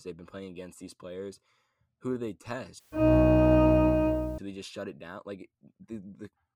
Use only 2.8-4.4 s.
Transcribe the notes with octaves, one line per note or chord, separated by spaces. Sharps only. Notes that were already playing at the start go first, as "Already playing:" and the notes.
B1 D#4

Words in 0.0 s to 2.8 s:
They've been playing against these players. Who do they test?